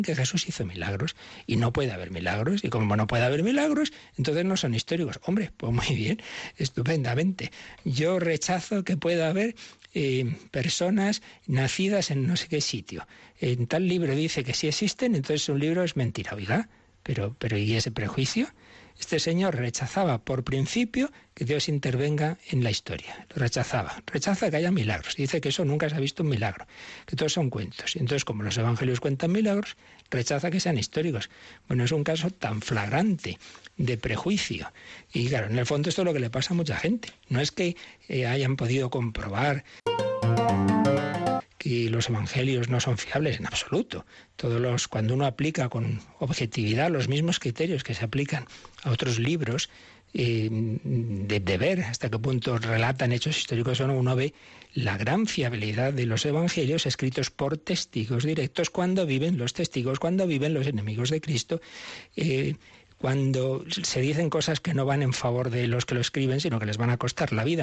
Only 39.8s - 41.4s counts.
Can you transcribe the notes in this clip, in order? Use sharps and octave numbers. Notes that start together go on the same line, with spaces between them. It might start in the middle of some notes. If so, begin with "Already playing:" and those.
A#4
C5
A#2
A#3
G2
A3
C#3
D3
F3
C4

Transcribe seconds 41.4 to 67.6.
que los evangelios no son fiables en absoluto. Todos los cuando uno aplica con objetividad los mismos criterios que se aplican a otros libros, de, ver hasta qué punto relatan hechos históricos o no, uno ve la gran fiabilidad de los evangelios escritos por testigos directos cuando viven los testigos, cuando viven los enemigos de Cristo. Eh, cuando se dicen cosas que no van en favor de los que lo escriben, sino que les van a costar la vida,